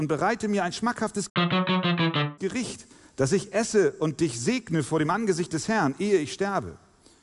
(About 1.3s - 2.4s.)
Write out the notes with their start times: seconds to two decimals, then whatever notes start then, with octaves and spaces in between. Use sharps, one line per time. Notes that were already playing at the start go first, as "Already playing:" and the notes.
1.37 F3
1.52 F#3
1.69 F#3
1.84 F3
1.99 E3
2.15 D3